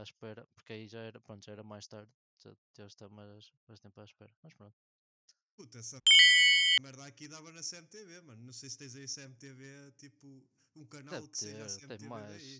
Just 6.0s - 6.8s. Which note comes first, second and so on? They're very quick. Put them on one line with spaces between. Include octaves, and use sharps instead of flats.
G7 C#7 F#7 B6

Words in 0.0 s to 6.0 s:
à espera, porque aí já era, pronto, já era mais tarde, já, já está mais, mais tempo à espera, mas pronto. Puta, essa